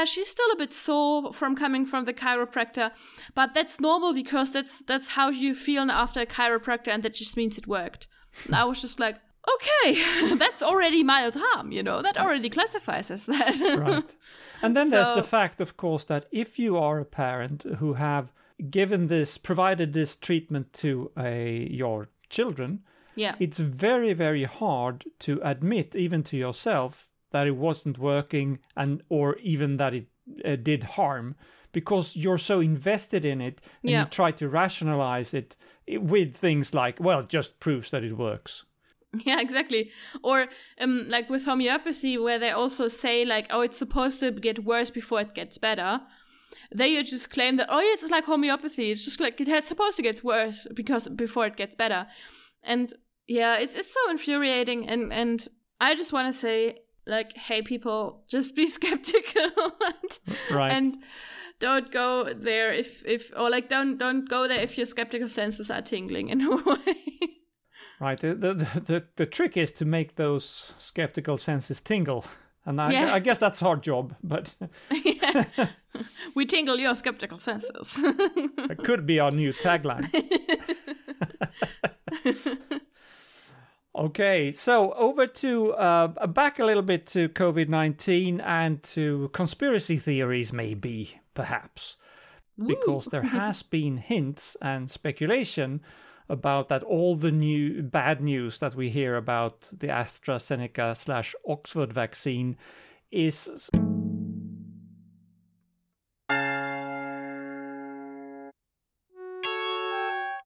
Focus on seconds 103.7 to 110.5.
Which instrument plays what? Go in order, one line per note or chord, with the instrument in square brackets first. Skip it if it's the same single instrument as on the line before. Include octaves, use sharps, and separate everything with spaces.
[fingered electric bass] G#2 [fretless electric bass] F3 A3
[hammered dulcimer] C#3 F5 A5
[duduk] F#4
[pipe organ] A4 E6 [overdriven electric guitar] C#5
[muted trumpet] G5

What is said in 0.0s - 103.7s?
she's still a bit sore from coming from the chiropractor, but that's normal because that's that's how you feel after a chiropractor, and that just means it worked." And I was just like, "Okay, that's already mild harm, you know. That already classifies as that." right. And then there's the fact, of course, that if you are a parent who have given this, provided this treatment to a, your children, yeah, it's very, very hard to admit, even to yourself, that it wasn't working and or even that it uh, did harm because you're so invested in it and Yeah. you try to rationalize it with things like, well, it just proves that it works. Yeah, exactly. Or um, like with homeopathy, where they also say like, oh, it's supposed to get worse before it gets better. They just claim that, oh, yeah, it's like homeopathy. It's just like it's supposed to get worse because before it gets better. And yeah, it's it's so infuriating. And and I just want to say like, hey, people, just be skeptical and, Right. and don't go there if if or like don't don't go there if your skeptical senses are tingling in a way. Right. The, the, the, the trick is to make those skeptical senses tingle. And I, Yeah. I guess that's our job, but yeah. we tingle your skeptical senses. it could be our new tagline. Okay, so over to uh, back a little bit to COVID 19 and to conspiracy theories, maybe, perhaps. Because there has been hints and speculation about that all the new bad news that we hear about the AstraZeneca slash Oxford vaccine is